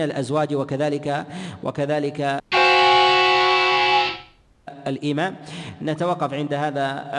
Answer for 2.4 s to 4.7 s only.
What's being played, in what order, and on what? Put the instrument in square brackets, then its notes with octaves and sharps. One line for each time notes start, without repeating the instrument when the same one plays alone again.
[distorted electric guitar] C4 E4 [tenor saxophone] F#4 [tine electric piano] C5 F5 G5 [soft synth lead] G#5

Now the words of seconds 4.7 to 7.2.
الإيمان. نتوقف عند هذا